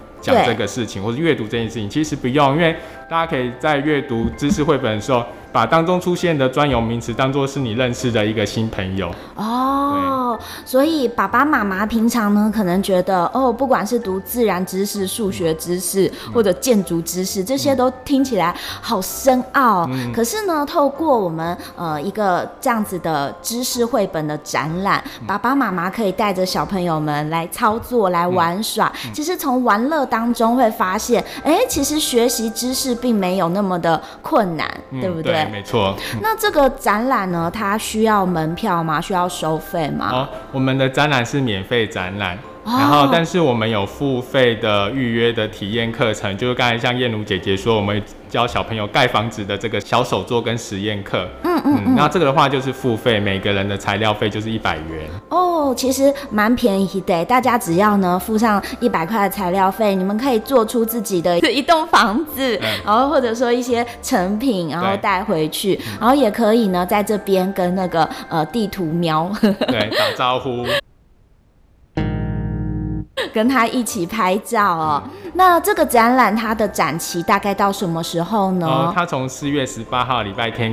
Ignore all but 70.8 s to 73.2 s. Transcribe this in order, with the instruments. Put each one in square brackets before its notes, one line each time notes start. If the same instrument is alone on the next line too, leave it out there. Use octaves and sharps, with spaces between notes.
[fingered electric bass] A#1 G#2 D#3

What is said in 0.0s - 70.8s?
讲这个事情，或者阅读这件事情？其实不用，因为大家可以在阅读知识绘本的时候。把当中出现的专有名词当做是你认识的一个新朋友。哦，所以爸爸妈妈平常呢，可能觉得哦，不管是读自然知识、数学知识或者建筑知识，这些都听起来好深奥。嗯、可是呢，透过我们呃一个这样子的知识绘本的展览，爸爸妈妈可以带着小朋友们来操作、来玩耍。嗯、其实从玩乐当中会发现，哎、欸，其实学习知识并没有那么的困难，嗯、对不对？没错，那这个展览呢，它需要门票吗？需要收费吗？哦，我们的展览是免费展览，哦、然后但是我们有付费的预约的体验课程，就是刚才像燕如姐姐说，我们。教小朋友盖房子的这个小手作跟实验课，嗯嗯嗯，那这个的话就是付费，每个人的材料费就是一百元。哦，其实蛮便宜的，大家只要呢付上一百块的材料费，你们可以做出自己的 一栋房子，嗯、然后或者说一些成品，然后带回去，然后也可以呢在这边跟那个呃地图喵对 打招呼，